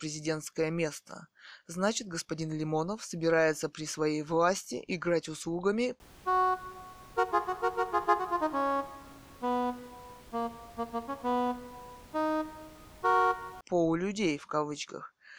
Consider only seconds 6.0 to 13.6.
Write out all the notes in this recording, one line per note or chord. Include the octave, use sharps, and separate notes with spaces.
F#4
F#4 A#4
F4 G#4
F#4
F#4 A#4
F#4 A#4
F4 G#4
F4 G#4
F#4
F4
D#4
C#4
B3
A#3
A#3
A#3
C#4
B3
D#4
F#4 A#4